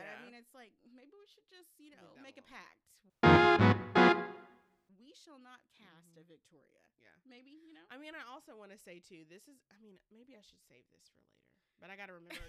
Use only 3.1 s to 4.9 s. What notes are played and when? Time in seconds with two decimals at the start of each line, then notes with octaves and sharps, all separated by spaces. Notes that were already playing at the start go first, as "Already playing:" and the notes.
3.23 F2 D#3 A#3 F4 G#4
3.59 G#2 F#3 B3
3.95 F#3 B3 F4 G#4